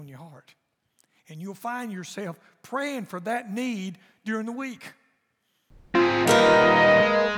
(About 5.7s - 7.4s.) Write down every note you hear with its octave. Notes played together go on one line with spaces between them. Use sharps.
C4 F4 G#4
D#3 G3 A#3 A#4 B4 D#5
G#3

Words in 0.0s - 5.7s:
on your heart. And you'll find yourself praying for that need during the week.